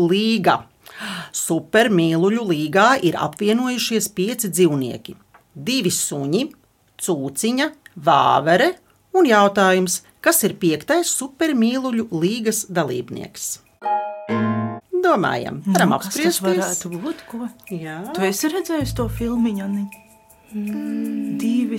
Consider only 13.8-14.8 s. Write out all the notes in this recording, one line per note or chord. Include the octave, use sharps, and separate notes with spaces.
A#4 D#5 G#5
A2 G#3 A#3 F4